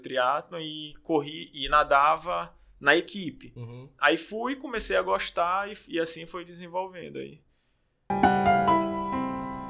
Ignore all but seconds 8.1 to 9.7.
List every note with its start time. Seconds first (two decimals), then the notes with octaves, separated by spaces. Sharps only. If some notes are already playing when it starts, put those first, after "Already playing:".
Already playing: G3 G5 G#5
8.23 G3 F#5
8.46 F5
8.68 E4 B5
9.12 C4